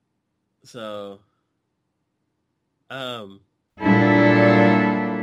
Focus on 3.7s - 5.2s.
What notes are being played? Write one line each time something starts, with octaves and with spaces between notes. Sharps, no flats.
A#2 F#3 G3 D4 E4 A4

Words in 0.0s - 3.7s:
So, um,